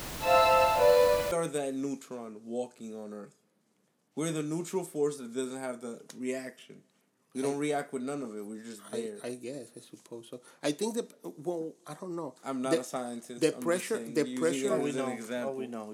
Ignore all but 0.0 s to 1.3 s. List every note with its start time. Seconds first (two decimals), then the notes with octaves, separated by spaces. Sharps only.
0.23 C5 E5 F5 A5 E6
0.74 B4 D5